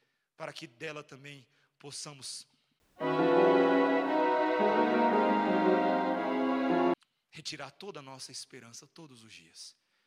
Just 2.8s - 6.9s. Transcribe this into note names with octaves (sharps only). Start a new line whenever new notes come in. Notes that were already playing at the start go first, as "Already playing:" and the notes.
D#3 C#4 D#4 F#4 B4 E5
F3 F4
G3 G4
D#4 F#4 B4 E5
G#3 G#4
A4
A#3 A#4
A#3 A#4
G#3 C4 D#4 G4 G#4 C5 F5
G#3 G#4
F#3 F#4
F#3 F#4
C4 E4 G#4 C#5 F5
F3 F4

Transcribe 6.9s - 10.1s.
retirar toda a nossa esperança todos os dias.